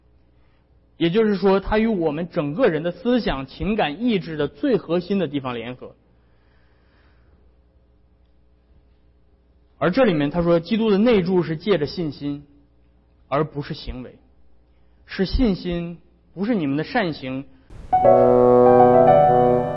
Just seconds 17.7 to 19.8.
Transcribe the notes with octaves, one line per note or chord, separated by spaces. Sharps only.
F#5
B2 C#5 E5
G5
F#5
E5
D5 F#5
B2